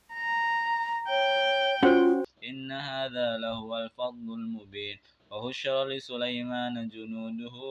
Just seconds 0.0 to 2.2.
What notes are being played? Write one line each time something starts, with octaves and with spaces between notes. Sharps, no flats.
A#5
C#5 G5
C#4 F4 F#4 C5 F#5